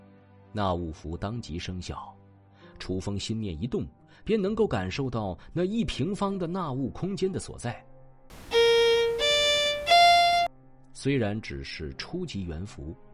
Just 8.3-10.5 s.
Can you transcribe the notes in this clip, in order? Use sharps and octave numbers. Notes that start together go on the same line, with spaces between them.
A#4
D5
F5